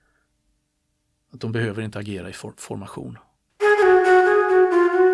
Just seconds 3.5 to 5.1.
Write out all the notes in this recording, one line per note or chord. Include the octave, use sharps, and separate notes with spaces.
G#4
G#4
F#4
F#4
G#4
F#4
F4
F#4